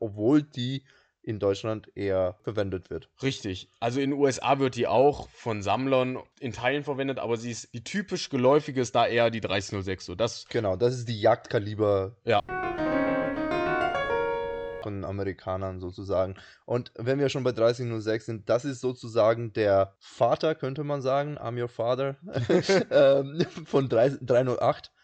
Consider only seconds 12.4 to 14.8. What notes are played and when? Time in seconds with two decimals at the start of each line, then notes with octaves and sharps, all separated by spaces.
12.49 F#4
12.63 F4
12.78 D#4
12.86 C4
12.92 C#4
13.07 C4
13.22 C#4
13.36 D#4
13.51 F4
13.66 F#4
13.81 F5
13.95 C#5
14.10 A#4